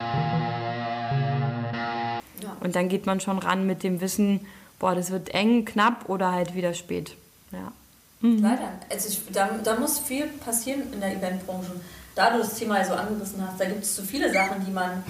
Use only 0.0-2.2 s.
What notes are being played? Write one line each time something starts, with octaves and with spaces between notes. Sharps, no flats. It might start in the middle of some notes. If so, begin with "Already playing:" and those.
Already playing: A#2
C#3
D#3
E3
C#3
A#2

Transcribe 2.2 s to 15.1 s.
Ja. Und dann geht man schon ran mit dem Wissen, boah, das wird eng, knapp oder halt wieder spät. Ja. Mhm. Leider. Also ich, da, da muss viel passieren in der Eventbranche da du das Thema so angerissen hast, da gibt es so viele Sachen, die man,